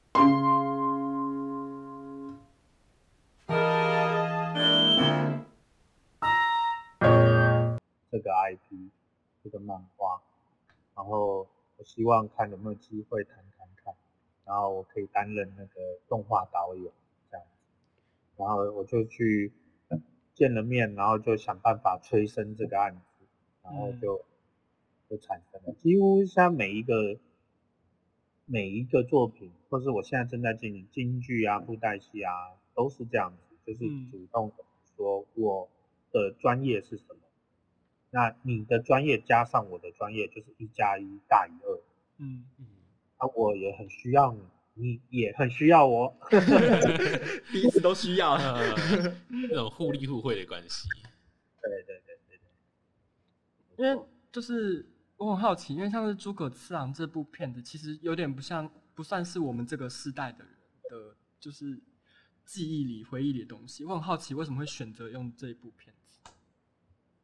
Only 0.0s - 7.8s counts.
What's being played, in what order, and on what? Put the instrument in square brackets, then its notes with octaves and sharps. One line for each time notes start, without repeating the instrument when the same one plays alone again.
[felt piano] C#3 C6
[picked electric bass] E3 [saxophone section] G3 A#4 [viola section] G#4 D#5 F5 [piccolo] A5
[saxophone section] A2 D4 [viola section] G#3 A#3 E4 [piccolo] G7
[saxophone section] D2 F3 [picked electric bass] D3 C4
[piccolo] A#5 [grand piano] E6
[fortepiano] F2 C#5 [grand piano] A#2 G#3 [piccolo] G6